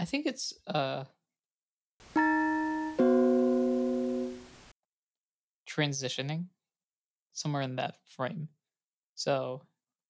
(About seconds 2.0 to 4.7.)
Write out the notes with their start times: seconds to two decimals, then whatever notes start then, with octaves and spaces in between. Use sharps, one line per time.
2.16 D#4 A#5 A6
2.99 B3 F#4 C5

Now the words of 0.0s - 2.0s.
think it's uh